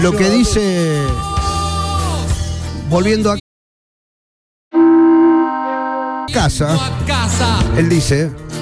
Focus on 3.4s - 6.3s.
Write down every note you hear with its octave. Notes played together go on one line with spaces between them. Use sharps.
C4 D#4 E4
C5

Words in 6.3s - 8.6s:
casa, a casa. él dice,